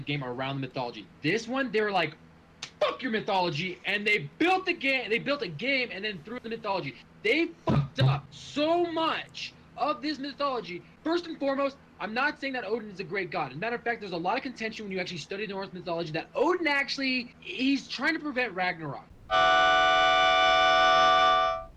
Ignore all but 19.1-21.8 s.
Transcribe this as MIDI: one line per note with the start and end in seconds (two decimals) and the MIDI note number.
19.32 21.62 76
19.32 21.62 78
19.32 21.62 86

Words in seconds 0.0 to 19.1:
a game around the mythology. This one, they were like, "Fuck your mythology," and they built the game. They built a game and then threw the mythology. They fucked up so much of this mythology. First and foremost, I'm not saying that Odin is a great god. As a matter of fact, there's a lot of contention when you actually study Norse mythology that Odin actually he's trying to prevent Ragnarok.